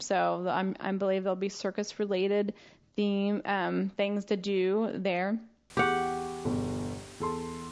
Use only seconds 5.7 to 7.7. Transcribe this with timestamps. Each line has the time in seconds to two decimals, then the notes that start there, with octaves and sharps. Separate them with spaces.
5.77 E2 G4 G#4 F#5 C#6
6.45 G1 E2 B2
7.20 E2 A4 C6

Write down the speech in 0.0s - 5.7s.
So I'm, I believe there'll be circus related theme um, things to do there.